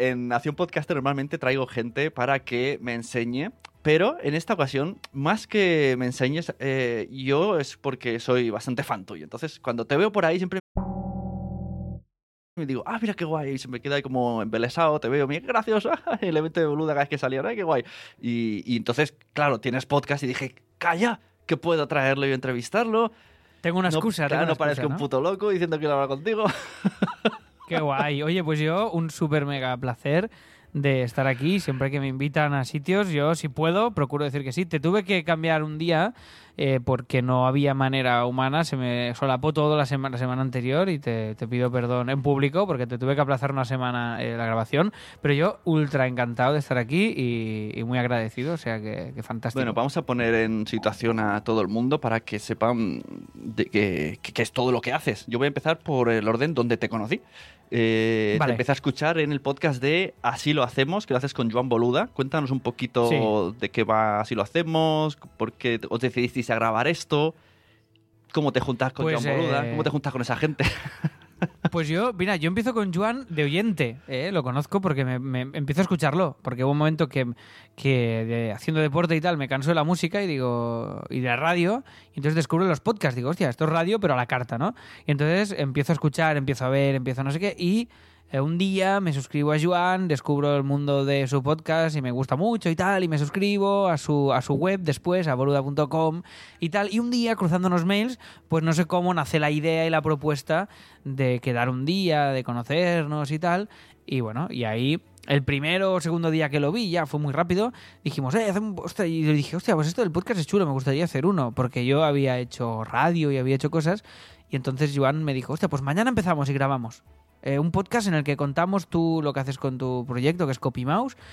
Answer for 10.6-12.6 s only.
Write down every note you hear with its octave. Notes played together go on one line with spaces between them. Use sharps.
E1 F#3 G3